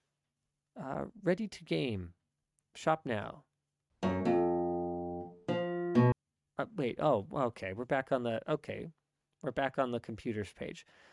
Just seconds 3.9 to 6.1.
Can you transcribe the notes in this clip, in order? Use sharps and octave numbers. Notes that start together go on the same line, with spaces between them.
F#2
F2
F3
B2